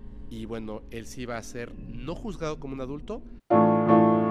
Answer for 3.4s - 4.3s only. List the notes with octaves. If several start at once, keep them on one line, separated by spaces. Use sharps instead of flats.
A2 E3 A3 D4 F4
A2 E3 A3 D4 F4